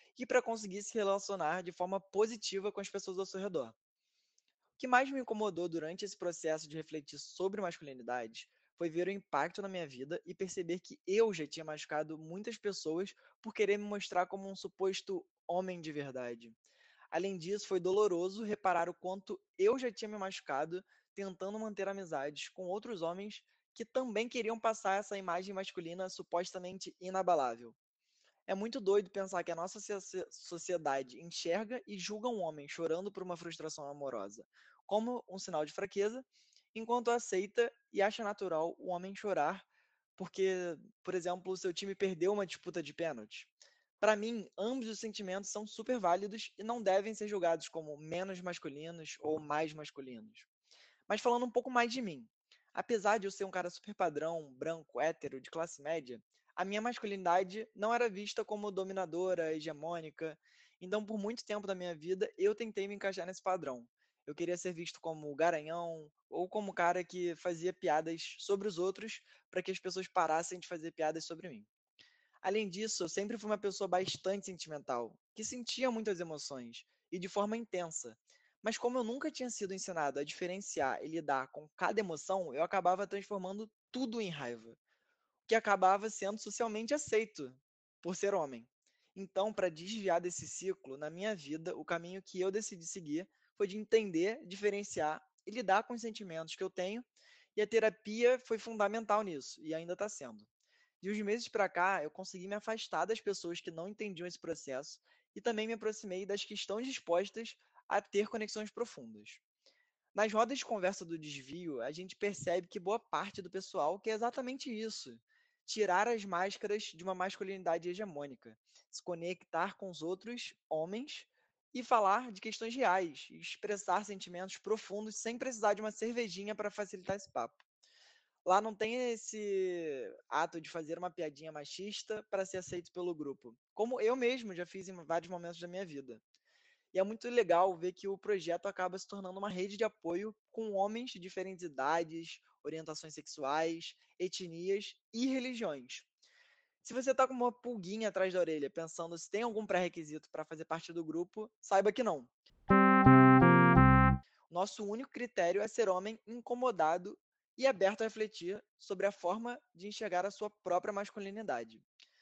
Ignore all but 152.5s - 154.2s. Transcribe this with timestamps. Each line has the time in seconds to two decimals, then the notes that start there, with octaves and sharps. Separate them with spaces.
152.70 G3 C4
153.05 C3 C4
153.40 F3 A#3
153.76 C2 C4